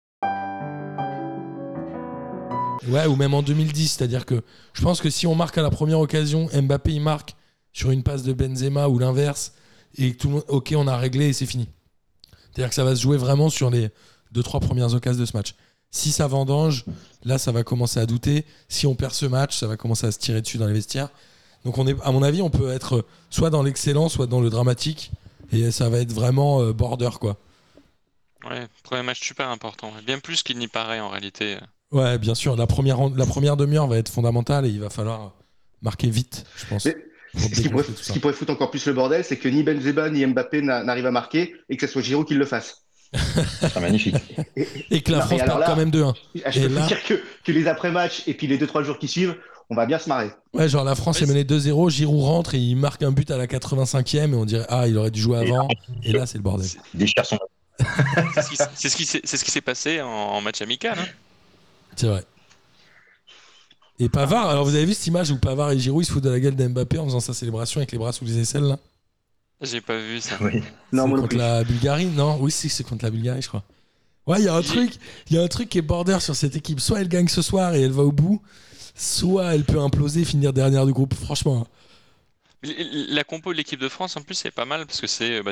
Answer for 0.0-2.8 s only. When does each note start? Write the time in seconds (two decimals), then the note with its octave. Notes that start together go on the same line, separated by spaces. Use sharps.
0.23 G2 G5
0.41 D4
0.60 D3
0.80 G3
0.98 C#3 G5
1.18 E4
1.36 F#3
1.55 C#4
1.75 E2
1.94 B3
2.12 C#3
2.32 F#3
2.50 B2 B5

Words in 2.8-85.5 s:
Ouais, ou même en 2010. C'est-à-dire que je pense que si on marque à la première occasion, Mbappé, il marque sur une passe de Benzema ou l'inverse, et que tout le monde, ok, on a réglé et c'est fini. C'est-à-dire que ça va se jouer vraiment sur les deux, trois premières occasions de ce match. Si ça vendange, là, ça va commencer à douter. Si on perd ce match, ça va commencer à se tirer dessus dans les vestiaires. Donc, on est, à mon avis, on peut être soit dans l'excellent, soit dans le dramatique. Et ça va être vraiment euh, border, quoi. Ouais, premier match super important. Bien plus qu'il n'y paraît en réalité. Ouais, bien sûr. La première, la première demi-heure va être fondamentale et il va falloir marquer vite, je pense. Mais Ce qui, pourrait, ce qui foutre encore plus le bordel, c'est que ni Benzema ni Mbappé n'a- n'arrivent à marquer et que ce soit Giroud qui le fasse. C'est magnifique. Et que la Non, France perd quand même 2-1. Ah, Je peux là- vous dire que, que les après-matchs et puis les deux trois jours qui suivent, on va bien se marrer. Ouais, genre la France Ouais, est menée 2-0, Giroud rentre et il marque un but à la 85e et on dirait ah il aurait dû jouer avant et là c'est le bordel. Déchire son. C'est ce qui, s'est ce passé en, en match amical. hein. C'est vrai. Et Pavard, alors vous avez vu cette image où Pavard et Giroud ils se foutent de la gueule d'Mbappé en faisant sa célébration avec les bras sous les aisselles là J'ai pas vu ça. Oui. Non, contre plus. la Bulgarie Non, oui, si, c'est contre la Bulgarie, je crois. Ouais, il y a un truc, il y a un truc qui est border sur cette équipe. Soit elle gagne ce soir et elle va au bout, soit elle peut imploser, finir dernière du groupe. Franchement, La compo de l'équipe de France, en plus, c'est pas mal parce que c'est bah,